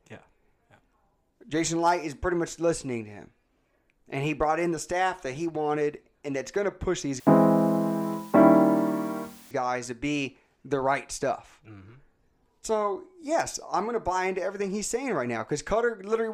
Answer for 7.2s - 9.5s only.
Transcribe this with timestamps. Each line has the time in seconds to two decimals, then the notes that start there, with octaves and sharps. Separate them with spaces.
7.27 E3 G#3 C4
8.34 D#3 G3 A#3 C#4 E4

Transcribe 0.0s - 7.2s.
Yeah. Jason Licht is pretty much listening to him, and he brought in the staff that he wanted, and that's going to push these